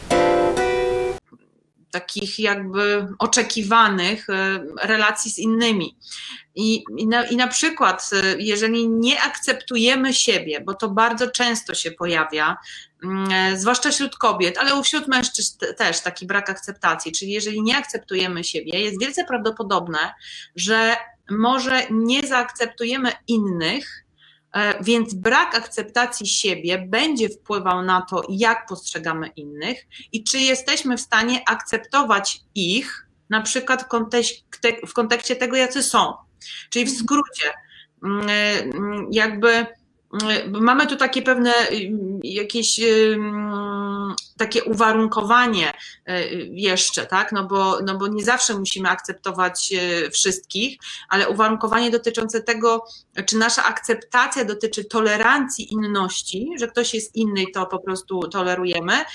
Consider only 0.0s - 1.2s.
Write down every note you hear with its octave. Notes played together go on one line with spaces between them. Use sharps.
F3 C4 D4 G4 B4
F#4 G4 B4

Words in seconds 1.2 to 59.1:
takich jakby oczekiwanych e, relacji z innymi. I, i, na, I na przykład, e, jeżeli nie akceptujemy siebie, bo to bardzo często się pojawia, mm, e, zwłaszcza wśród kobiet, ale wśród mężczyzn też taki brak akceptacji, czyli jeżeli nie akceptujemy siebie, jest wielce prawdopodobne, że może nie zaakceptujemy innych, więc brak akceptacji siebie będzie wpływał na to, jak postrzegamy innych i czy jesteśmy w stanie akceptować ich, na przykład w kontekście, tego, jacy są. Czyli w skrócie, mm, e, mm, jakby mamy tu takie pewne jakieś takie uwarunkowanie y, jeszcze, tak? No bo, no bo nie zawsze musimy akceptować wszystkich, ale uwarunkowanie dotyczące tego, czy nasza akceptacja dotyczy tolerancji inności, że ktoś jest inny i to po prostu tolerujemy,